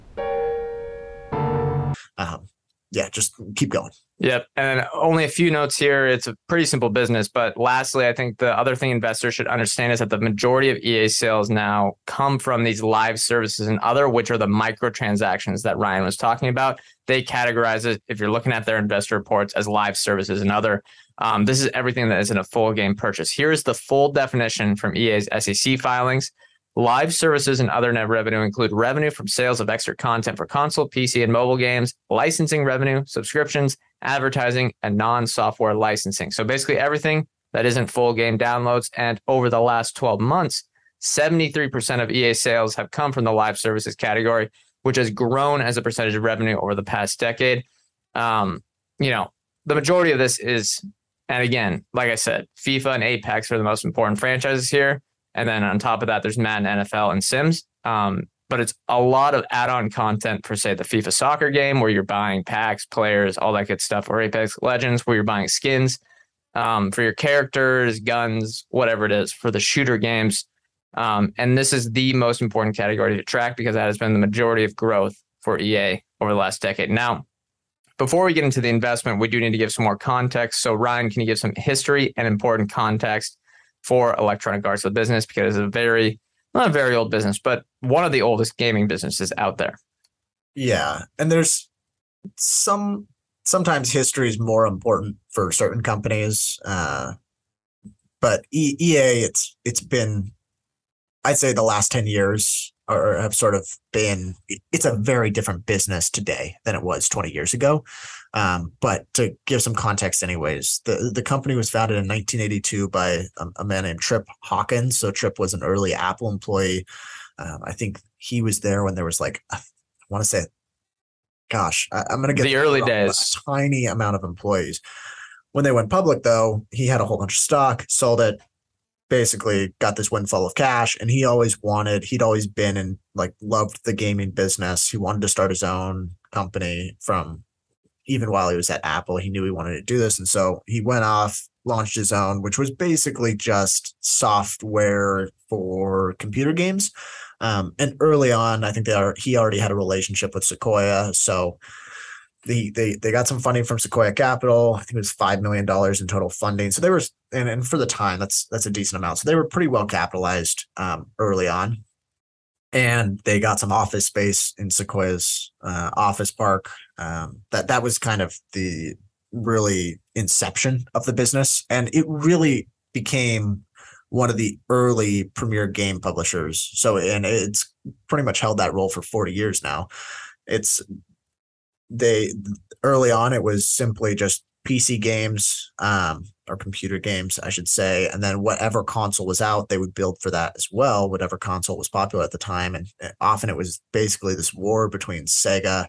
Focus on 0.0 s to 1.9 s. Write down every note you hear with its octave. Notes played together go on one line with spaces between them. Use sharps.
A#4 C#5 G5
F#1 D2 A#3 A4 B5